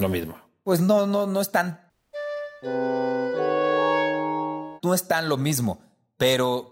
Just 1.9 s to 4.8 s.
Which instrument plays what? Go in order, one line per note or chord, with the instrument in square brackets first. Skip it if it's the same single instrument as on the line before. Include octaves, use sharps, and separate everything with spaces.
[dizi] D5
[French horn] C3 [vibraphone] G#4 [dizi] B4
[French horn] D#3 [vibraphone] G4 A4 F#5 [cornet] C#5
[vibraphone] G#4 G#5 A#5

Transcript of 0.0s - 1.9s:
lo mismo. Pues no, no, no es tan,